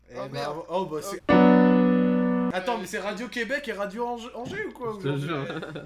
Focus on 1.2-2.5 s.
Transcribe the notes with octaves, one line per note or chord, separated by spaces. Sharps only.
F#3 B3 D4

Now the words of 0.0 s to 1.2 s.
Eh ben, oh bah c'est...